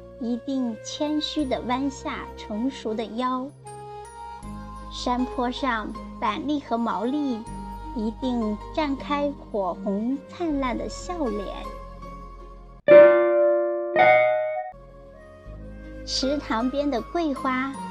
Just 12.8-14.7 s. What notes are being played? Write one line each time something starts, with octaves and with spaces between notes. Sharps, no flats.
F4 D5
D#5 F#5